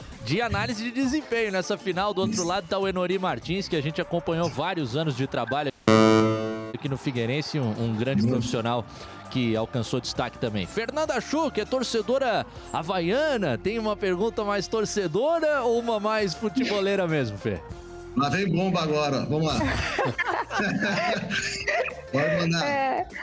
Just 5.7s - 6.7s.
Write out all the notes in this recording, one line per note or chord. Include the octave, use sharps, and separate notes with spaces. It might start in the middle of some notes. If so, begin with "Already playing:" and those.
A2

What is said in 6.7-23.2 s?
aqui no Figueirense, um, um grande profissional que alcançou destaque também. Fernanda Chu, que é torcedora havaiana, tem uma pergunta mais torcedora ou uma mais futeboleira mesmo, Fê? Lá vem bomba agora, vamos lá. É,